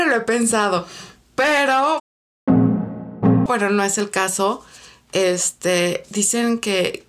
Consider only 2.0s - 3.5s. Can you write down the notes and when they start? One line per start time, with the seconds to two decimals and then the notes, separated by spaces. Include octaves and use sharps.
2.48 A#2 F3 G#3 C4
3.23 A#2 F3 G#3 C4